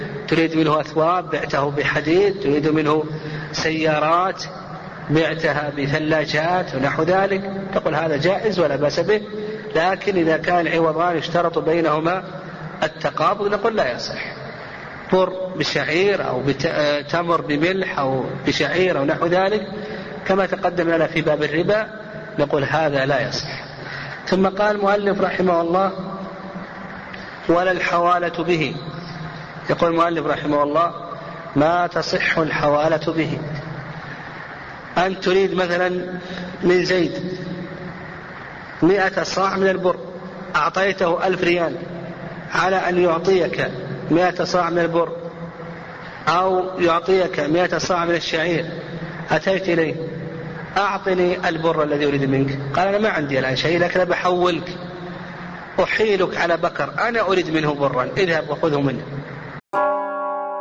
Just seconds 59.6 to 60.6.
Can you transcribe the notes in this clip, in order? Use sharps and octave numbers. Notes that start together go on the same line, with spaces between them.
G3 C#4 B4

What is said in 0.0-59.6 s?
تريد منه أثواب بعته بحديد تريد منه سيارات بعتها بثلاجات ونحو ذلك تقول هذا جائز ولا بأس به. لكن إذا كان عوضان اشترط بينهما التقابض نقول لا يصح. بر بشعير أو تمر بملح أو بشعير أو نحو ذلك كما تقدم لنا في باب الربا نقول هذا لا يصح. ثم قال المؤلف رحمه الله ولا الحوالة به. يقول المؤلف رحمه الله ما تصح الحوالة به. أن تريد مثلا من زيد مئة صاع من البر أعطيته ألف ريال على أن يعطيك مئة صاع من البر أو يعطيك مئة صاع من الشعير أتيت إليه أعطني البر الذي أريد منك. قال أنا ما عندي الآن شيء لكن بحولك أحيلك على بكر أنا أريد منه برا اذهب وخذه منه